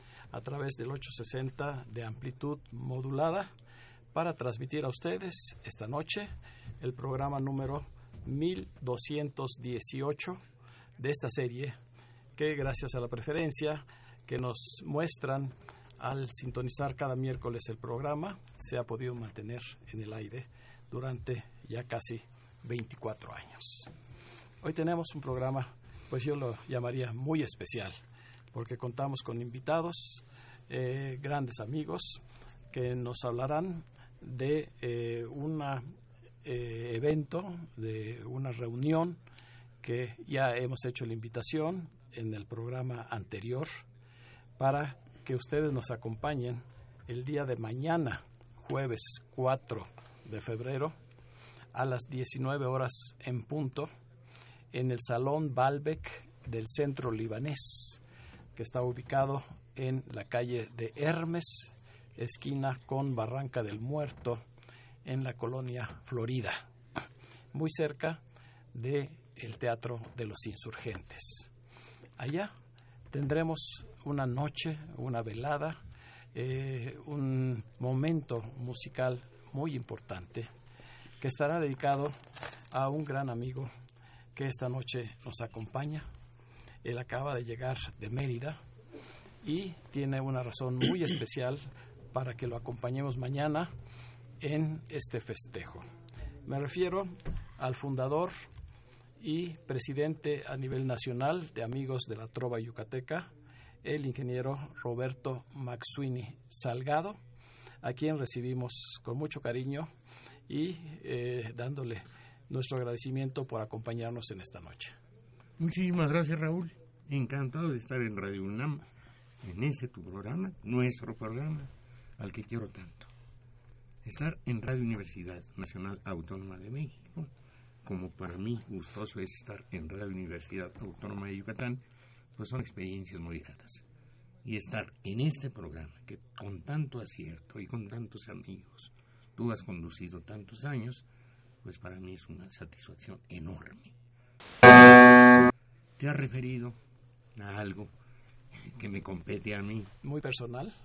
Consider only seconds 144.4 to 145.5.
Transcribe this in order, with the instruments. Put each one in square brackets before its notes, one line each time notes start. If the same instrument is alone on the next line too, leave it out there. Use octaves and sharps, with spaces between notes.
[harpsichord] B2